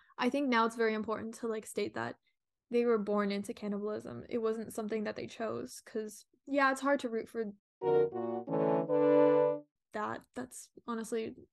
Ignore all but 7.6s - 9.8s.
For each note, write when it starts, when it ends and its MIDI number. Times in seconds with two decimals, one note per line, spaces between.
7.82 8.03 41
7.82 8.03 50
7.82 8.03 66
7.82 8.03 70
8.12 8.38 46
8.12 8.38 66
8.48 8.81 50
8.48 8.81 52
8.48 8.81 57
8.48 8.81 61
8.48 8.81 62
8.89 9.53 50
8.89 9.53 62
8.89 9.53 71